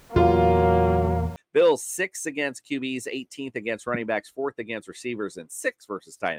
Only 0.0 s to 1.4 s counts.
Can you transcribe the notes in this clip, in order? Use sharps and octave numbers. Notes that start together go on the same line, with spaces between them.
E2 A#2 D3 F#3 A#3 F4